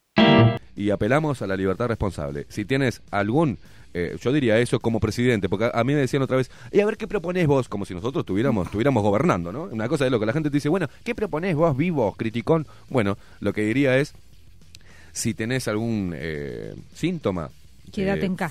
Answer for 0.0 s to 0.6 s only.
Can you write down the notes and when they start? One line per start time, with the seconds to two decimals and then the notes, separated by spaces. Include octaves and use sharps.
0.18 G3 A3 A#3 E4 G4
0.28 D3
0.38 A#2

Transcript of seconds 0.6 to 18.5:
y apelamos a la libertad responsable. Si tienes algún, eh, yo diría eso como presidente, porque a, a mí me decían otra vez, y a ver qué proponés vos, como si nosotros tuviéramos, estuviéramos gobernando, ¿no? Una cosa es lo que la gente te dice, bueno, ¿qué proponés vos, vivo, criticón? Bueno, lo que diría es, si tenés algún eh, síntoma, Quédate en casa.